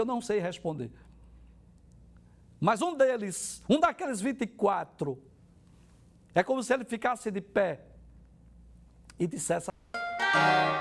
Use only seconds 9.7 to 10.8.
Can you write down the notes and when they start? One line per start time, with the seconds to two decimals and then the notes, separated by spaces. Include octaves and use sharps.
9.94 F5
10.19 G4 G5 A#5
10.33 D#3 F#3 C#4 D5 F5 F#5